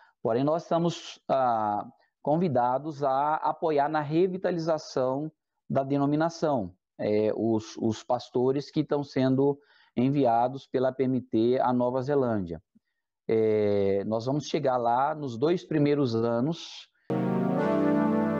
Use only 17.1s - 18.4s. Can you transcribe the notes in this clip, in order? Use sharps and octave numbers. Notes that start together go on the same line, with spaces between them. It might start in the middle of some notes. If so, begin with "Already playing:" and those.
Already playing: C3 D#3 F#3 A#3
G2 E3 A3 D4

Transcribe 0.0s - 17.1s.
Porém, nós estamos ah, convidados a apoiar na revitalização da denominação, é, os, os pastores que estão sendo enviados pela PMT à Nova Zelândia. É, nós vamos chegar lá nos dois primeiros anos.